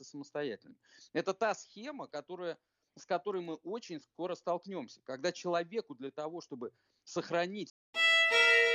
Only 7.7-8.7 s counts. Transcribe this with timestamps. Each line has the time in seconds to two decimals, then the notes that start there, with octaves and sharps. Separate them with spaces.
7.95 E5
8.31 A#4 E5